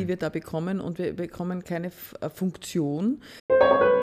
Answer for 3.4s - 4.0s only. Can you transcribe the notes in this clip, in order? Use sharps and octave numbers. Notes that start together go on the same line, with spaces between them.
C5
C#5
C#5
B4